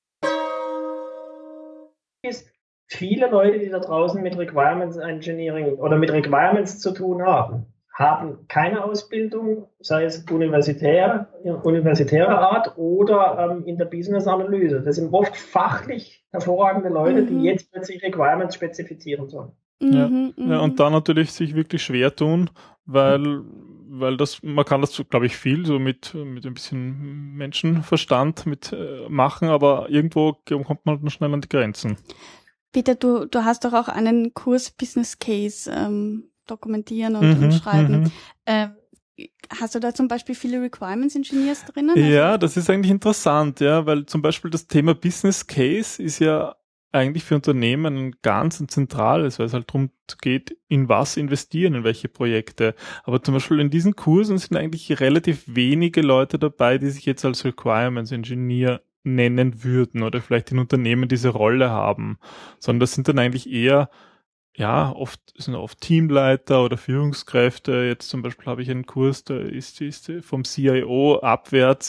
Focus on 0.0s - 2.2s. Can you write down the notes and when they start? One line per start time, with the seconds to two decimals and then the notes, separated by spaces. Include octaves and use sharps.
0.23 D#4 C5 C#5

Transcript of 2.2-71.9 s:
ist, viele Leute, die da draußen mit Requirements Engineering oder mit Requirements zu tun haben, haben keine Ausbildung, sei es universitär, universitärer Art oder ähm, in der Business-Analyse. Das sind oft fachlich hervorragende Leute, mhm. die jetzt plötzlich Requirements spezifizieren sollen. Ja. Mhm, ja, und mhm. da natürlich sich wirklich schwer tun, weil, weil das, man kann das, glaube ich, viel so mit, mit ein bisschen Menschenverstand mit äh, machen, aber irgendwo kommt man dann schnell an die Grenzen. Peter, du, du hast doch auch einen Kurs Business Case ähm, dokumentieren und, mhm, und schreiben. Mhm. Äh, hast du da zum Beispiel viele Requirements Engineers drinnen? Ja, also das ist eigentlich interessant, ja, weil zum Beispiel das Thema Business Case ist ja eigentlich für Unternehmen ein ganz ein zentrales, weil es halt darum geht, in was investieren, in welche Projekte. Aber zum Beispiel in diesen Kursen sind eigentlich relativ wenige Leute dabei, die sich jetzt als Requirements Engineer nennen würden oder vielleicht in Unternehmen diese Rolle haben, sondern das sind dann eigentlich eher ja, oft sind oft Teamleiter oder Führungskräfte. Jetzt zum Beispiel habe ich einen Kurs, da ist, ist vom CIO abwärts